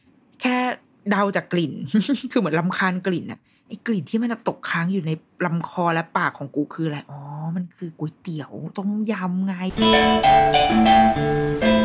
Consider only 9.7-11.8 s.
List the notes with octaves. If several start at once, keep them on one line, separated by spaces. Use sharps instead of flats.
A3 E4
D5 F#5
D3 E5 G5
D5 F#5
A3 E4
E5 G5
D3
A3 E4 C5 E5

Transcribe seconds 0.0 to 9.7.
แค่เดาจากกลิ่นคือเหมือนลำคาญกลิ่นอะไอ้กลิ่นที่มันตกค้างอยู่ในลำคอและปากของกูคืออะไร อ๋อมันคือก๋วยเตี๋ยวต้มยำไง